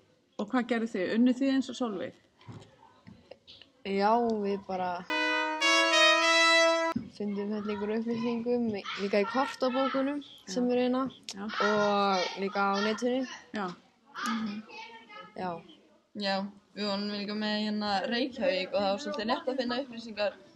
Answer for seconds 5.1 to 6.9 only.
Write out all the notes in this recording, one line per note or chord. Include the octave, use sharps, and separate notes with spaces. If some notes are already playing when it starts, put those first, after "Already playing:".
Already playing: D#4 B4
E4 C#5
D#5
E5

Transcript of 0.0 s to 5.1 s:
Og hvað gerðu þið? Unnu þið eins og Solveig? já, við bara